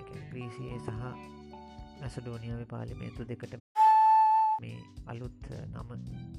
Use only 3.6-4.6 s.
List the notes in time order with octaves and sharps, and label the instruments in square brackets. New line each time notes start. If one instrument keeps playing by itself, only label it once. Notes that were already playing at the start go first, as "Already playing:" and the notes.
[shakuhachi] A5